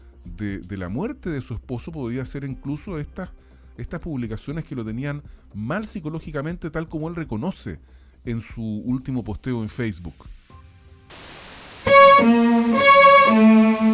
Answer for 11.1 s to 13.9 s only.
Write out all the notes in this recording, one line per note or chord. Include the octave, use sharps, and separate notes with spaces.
C#5
A#3
C#5
A3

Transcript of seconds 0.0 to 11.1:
de, la muerte de su esposo podía ser incluso estas estas publicaciones que lo tenían mal psicológicamente, tal como él reconoce en su último posteo en Facebook.